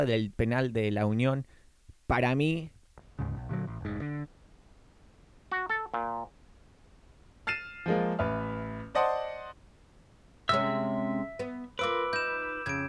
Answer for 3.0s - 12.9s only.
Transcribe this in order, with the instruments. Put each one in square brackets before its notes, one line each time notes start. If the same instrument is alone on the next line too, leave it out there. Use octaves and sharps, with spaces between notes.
[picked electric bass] D2 G#2 C#3
B1
A#2 D3 E3 F#3
A1
F1 G#2
D3
[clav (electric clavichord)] F#4
A4
A#2
[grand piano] F6 A6 C7 D#7 E7
F3 G#3 A#3
A1 B4 E5 F6
C5 D5 D#5 F#5 A5 C6
[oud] C3 G#3 C#4 [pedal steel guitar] E5 E6
[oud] B3
[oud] A#3 F4 C5 [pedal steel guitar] B4 [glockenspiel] D6 E6 D7
[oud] D#4 [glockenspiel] G6 E7
[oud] F2 C#3 [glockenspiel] G#6 D7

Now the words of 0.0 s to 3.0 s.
del penal de la Unión, para mí